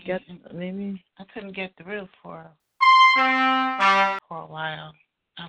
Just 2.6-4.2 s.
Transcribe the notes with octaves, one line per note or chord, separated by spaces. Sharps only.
C6
C4
G3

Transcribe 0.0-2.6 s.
get maybe. I couldn't get through for